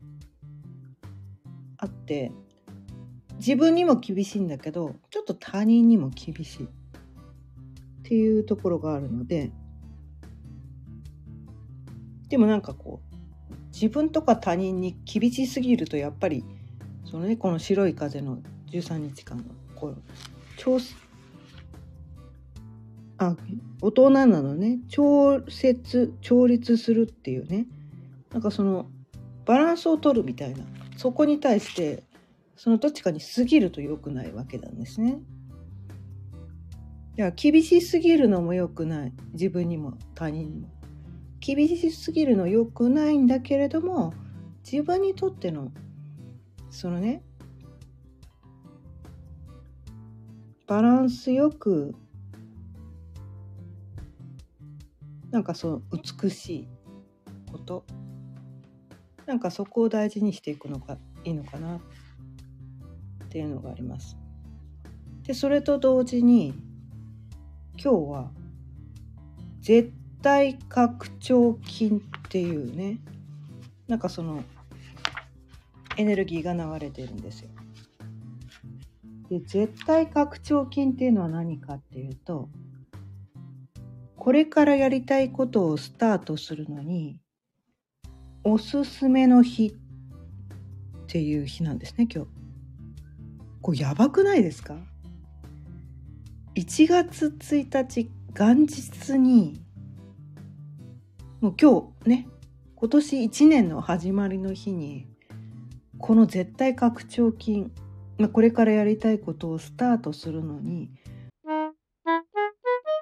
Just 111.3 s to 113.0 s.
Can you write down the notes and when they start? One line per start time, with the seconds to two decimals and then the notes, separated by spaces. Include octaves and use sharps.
111.47 D#4
112.07 E4
112.36 G#4
112.66 B4
112.87 D#5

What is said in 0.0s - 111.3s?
あって自分にも厳しいんだけどちょっと他人にも厳しい。っていうところがあるのででもなんかこう自分とか他人に厳しすぎるとやっぱり そのねこの白い風の13日間のこう 調あ大人なのね調節調律するっていうねなんかそのバランスを取るみたいなそこに対してそのどっちかに過ぎると良くないわけなんですね。いや厳しすぎるのも良くない自分にも他人にも。厳しすぎるの良くないんだけれども自分にとってのそのねバランスよくなんかそう美しいことなんかそこを大事にしていくのがいいのかなっていうのがあります。でそれと同時に今日は絶対拡張筋っていうねなんかそのエネルギーが流れてるんですよ。で絶対拡張筋っていうのは何かっていうとこれからやりたいことをスタートするのにおすすめの日っていう日なんですね今日。これやばくないですか ?1 月1日元日に もう今日ね 今年1年の始まりの日に この絶対拡張筋、これからやりたいことをスタートするのに